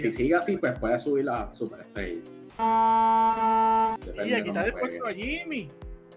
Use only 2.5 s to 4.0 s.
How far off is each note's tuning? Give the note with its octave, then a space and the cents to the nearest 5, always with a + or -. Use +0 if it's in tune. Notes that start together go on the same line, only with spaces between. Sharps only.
A3 +35
A3 +25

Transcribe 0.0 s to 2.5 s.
Si sigue así, pues puede subir la superestrella.